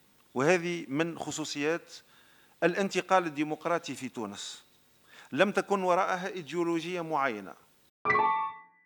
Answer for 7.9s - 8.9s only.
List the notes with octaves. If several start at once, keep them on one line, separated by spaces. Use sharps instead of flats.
A5 C#6 D6 B6